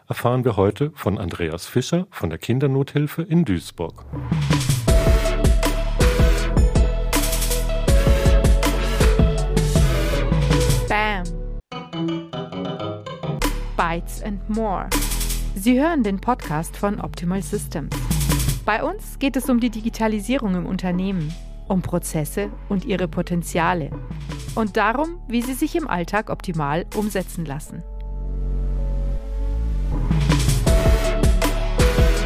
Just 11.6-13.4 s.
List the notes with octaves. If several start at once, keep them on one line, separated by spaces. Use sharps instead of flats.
B3
E3
D4
B2
F#2
B2
G#2
C5
D2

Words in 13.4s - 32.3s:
Bytes and More. Sie hören den Podcast von Optimal Systems. Bei uns geht es um die Digitalisierung im Unternehmen um Prozesse und ihre Potenziale und darum, wie sie sich im Alltag optimal umsetzen lassen.